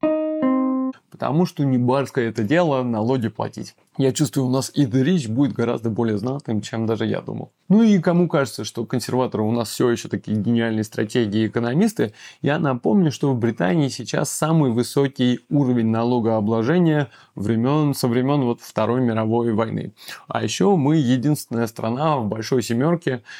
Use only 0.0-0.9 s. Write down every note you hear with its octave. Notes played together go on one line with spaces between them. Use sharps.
D#4
C4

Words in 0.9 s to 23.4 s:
Потому что не барское это дело налоги платить. Я чувствую, у нас и Рич будет гораздо более знатным, чем даже я думал. Ну и кому кажется, что консерваторы у нас все еще такие гениальные стратегии и экономисты, я напомню, что в Британии сейчас самый высокий уровень налогообложения времен, со времен вот Второй мировой войны. А еще мы единственная страна в Большой Семерке,